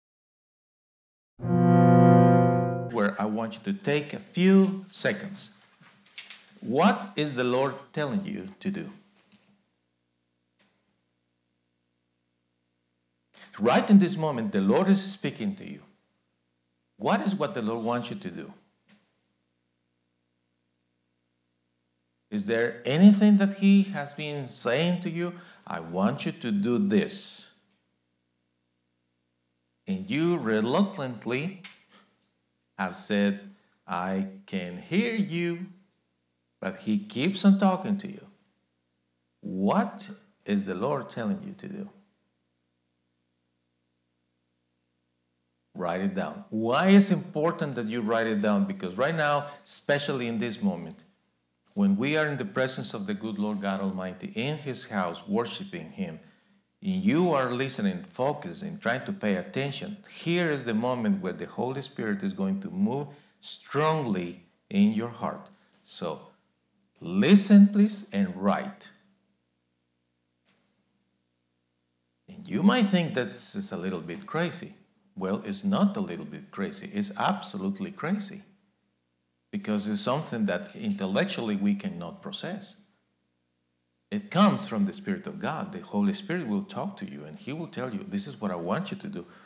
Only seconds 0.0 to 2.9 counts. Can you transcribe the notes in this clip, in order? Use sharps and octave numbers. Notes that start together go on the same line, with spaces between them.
B2 F3